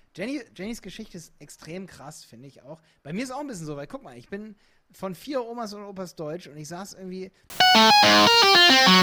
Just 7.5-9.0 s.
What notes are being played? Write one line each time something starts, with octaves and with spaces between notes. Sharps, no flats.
F#5
A3
G#5
G#2
A#4
G4
F4
C4
F#3